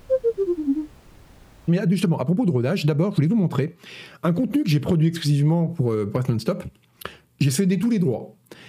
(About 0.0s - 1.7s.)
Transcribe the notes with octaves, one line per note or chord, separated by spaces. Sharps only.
C5
A#4
G4
F4
D#4
C#4
D#4